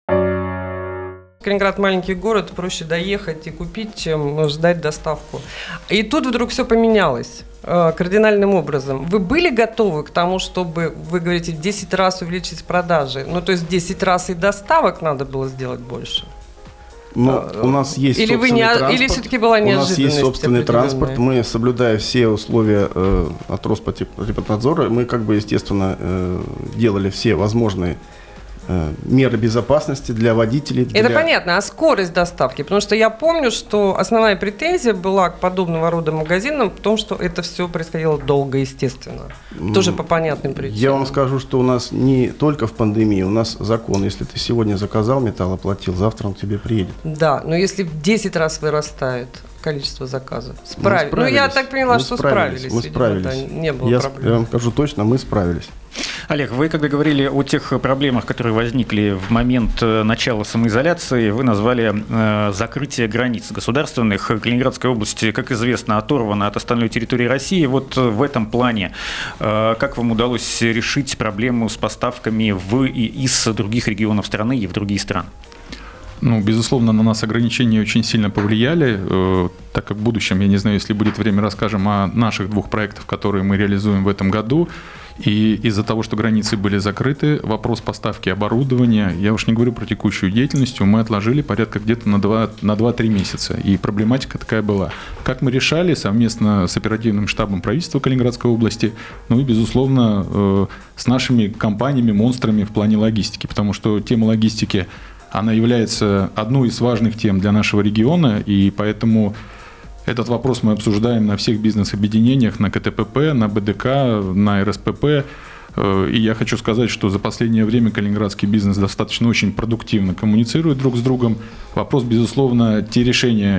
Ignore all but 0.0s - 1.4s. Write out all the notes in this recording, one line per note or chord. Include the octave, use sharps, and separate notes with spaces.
F#2 D5